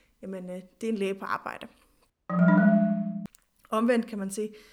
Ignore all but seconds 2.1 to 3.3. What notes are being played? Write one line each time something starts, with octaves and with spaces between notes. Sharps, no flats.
F3
G3
D4
G#3